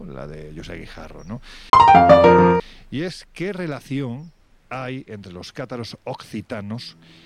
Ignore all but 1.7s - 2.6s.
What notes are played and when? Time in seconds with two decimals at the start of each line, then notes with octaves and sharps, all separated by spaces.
1.73 C6
1.80 A#5
1.88 G5
1.94 F2 F5
2.09 F2 D5
2.24 F3 A#4
2.38 F3